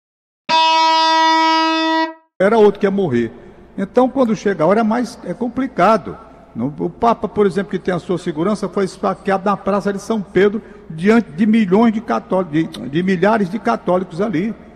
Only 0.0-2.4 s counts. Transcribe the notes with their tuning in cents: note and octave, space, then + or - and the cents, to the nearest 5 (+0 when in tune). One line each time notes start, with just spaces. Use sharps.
E4 -40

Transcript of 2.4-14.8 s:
Era outro que ia morrer. Então, quando chega a hora, é mais é complicado. O Papa, por exemplo, que tem a sua segurança, foi esfaqueado na Praça de São Pedro, diante de milhões de católicos, de, de milhares de católicos ali.